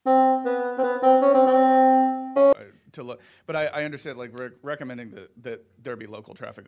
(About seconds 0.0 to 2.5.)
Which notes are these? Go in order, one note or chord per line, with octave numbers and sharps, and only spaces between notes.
C4
B3
C4
B3
C4
C#4
C4
C4
C#4